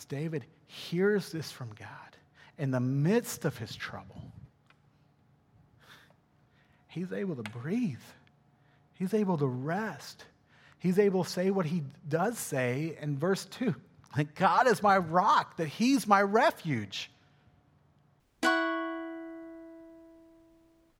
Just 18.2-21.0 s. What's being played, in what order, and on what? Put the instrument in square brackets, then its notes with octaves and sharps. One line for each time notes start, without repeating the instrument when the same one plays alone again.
[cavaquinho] E4 F#5 C#6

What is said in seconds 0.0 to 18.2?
David hears this from God in the midst of his trouble, he's able to breathe. He's able to rest. He's able to say what he does say in verse 2 that God is my rock, that he's my refuge.